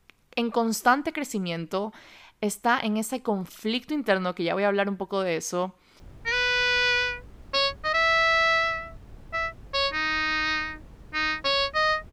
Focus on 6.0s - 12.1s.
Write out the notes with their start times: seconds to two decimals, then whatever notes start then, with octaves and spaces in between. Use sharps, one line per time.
6.26 A#4
6.32 B4
7.54 C#5
7.84 D#5
7.94 E5
9.33 E5
9.74 C#5
9.93 D#4
11.14 D#4
11.45 C#5
11.74 D#5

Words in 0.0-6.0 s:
en constante crecimiento, está en ese conflicto interno, que ya voy a hablar un poco de eso,